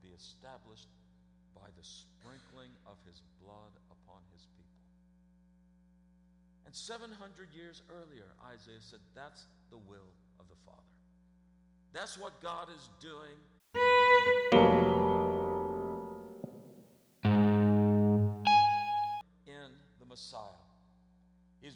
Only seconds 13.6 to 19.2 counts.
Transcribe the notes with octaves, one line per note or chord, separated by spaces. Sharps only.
B4
F1 F#3 G3 A#3 B3 G7
G#2
G#5